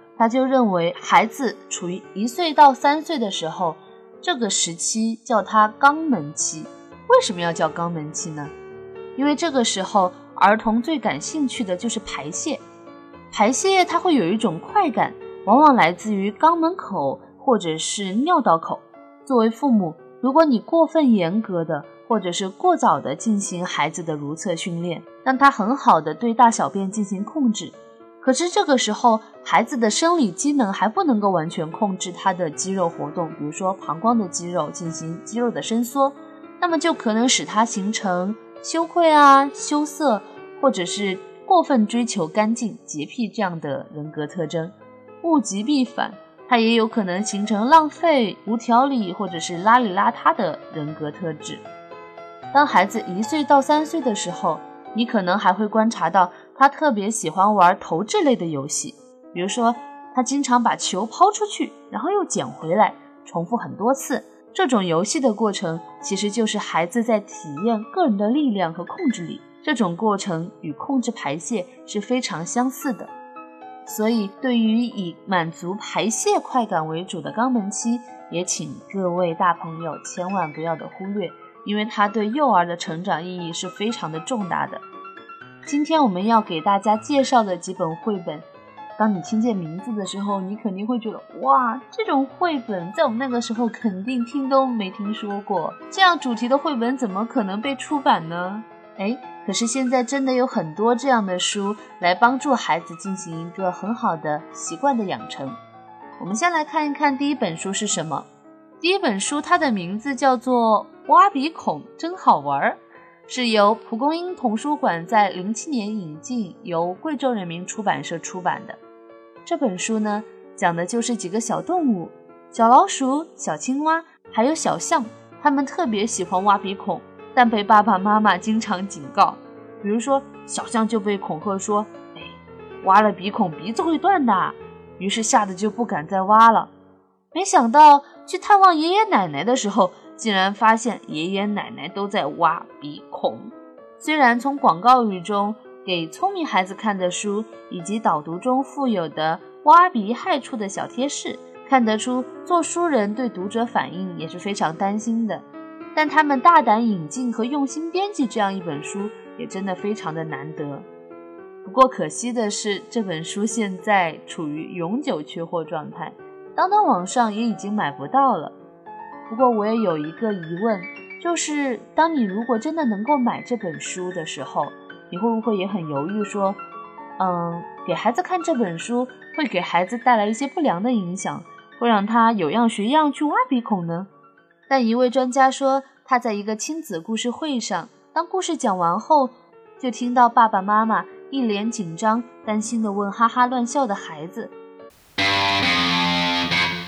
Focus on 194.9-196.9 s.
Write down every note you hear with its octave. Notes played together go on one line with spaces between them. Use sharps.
G2
F2
F2